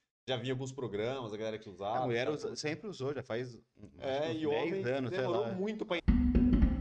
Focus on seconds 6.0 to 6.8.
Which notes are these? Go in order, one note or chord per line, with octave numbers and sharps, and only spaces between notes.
B3
B3
C#4
C4